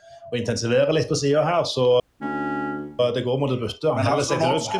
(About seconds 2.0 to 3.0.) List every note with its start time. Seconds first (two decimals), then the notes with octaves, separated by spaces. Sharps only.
2.21 D2 C#4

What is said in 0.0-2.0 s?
og intensivere litt på sida her, så